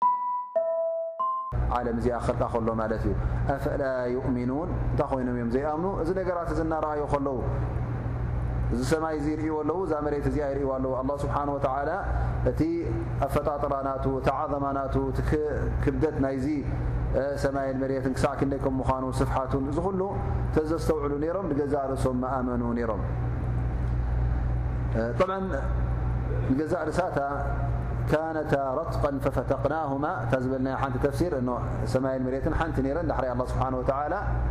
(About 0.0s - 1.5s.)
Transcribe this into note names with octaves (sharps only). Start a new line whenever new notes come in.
B5
E5
C6